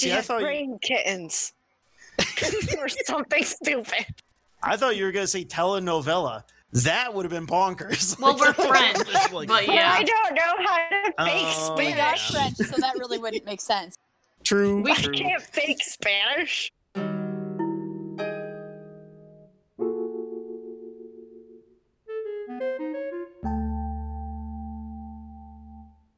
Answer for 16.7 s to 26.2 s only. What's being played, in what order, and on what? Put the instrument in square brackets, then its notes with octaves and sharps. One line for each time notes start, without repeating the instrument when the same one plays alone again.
[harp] D#3 F#3 G3
[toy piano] E4
[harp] G#4 D#5 G5
[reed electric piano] A#3 F4 F#4 G#4 A4
[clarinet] A4
G#4
B3
C5
D#4
C#5
F4
[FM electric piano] D2 A3 G5 A5